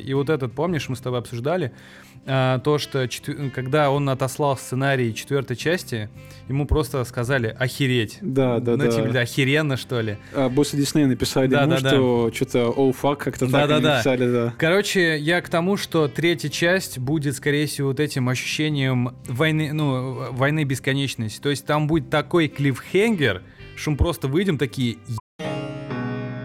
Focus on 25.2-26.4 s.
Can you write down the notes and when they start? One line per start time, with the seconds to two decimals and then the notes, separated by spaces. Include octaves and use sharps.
25.40 D#3
25.44 B1 C#3
25.89 B2 G#3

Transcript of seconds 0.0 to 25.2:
И вот этот, помнишь, мы с тобой обсуждали, а, то, что четвер- когда он отослал сценарий четвертой части, ему просто сказали охереть. Да, да, ну, да. типа, охеренно, что ли. А боссы Диснея написали Да, ему, да, да. что что-то оу фак как-то так Да-да-да. они написали, да. Короче, я к тому, что третья часть будет, скорее всего, вот этим ощущением войны, ну, войны бесконечности. То есть там будет такой клиффхенгер, что мы просто выйдем такие,